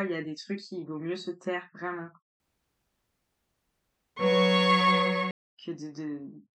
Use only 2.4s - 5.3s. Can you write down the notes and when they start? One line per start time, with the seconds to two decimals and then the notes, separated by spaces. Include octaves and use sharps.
4.20 F#3 B4 C#5 C#6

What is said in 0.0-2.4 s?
Il y a des trucs qui vaut mieux se taire, vraiment,